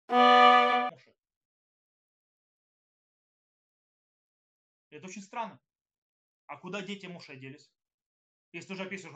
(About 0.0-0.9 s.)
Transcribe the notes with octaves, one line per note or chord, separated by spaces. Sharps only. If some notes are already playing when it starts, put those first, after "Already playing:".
B3 D5